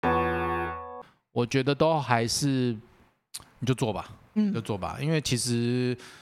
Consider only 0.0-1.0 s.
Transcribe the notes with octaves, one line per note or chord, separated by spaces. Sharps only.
E2 B3 F4 G#4 C#5 A5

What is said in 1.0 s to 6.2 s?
我觉得都还是你就做吧，嗯，就做吧，因为其实